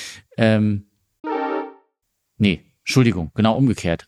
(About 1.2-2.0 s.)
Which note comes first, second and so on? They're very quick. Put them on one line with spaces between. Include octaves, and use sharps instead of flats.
D#4 A#4 A4 G4 C#4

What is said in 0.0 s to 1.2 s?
Ähm,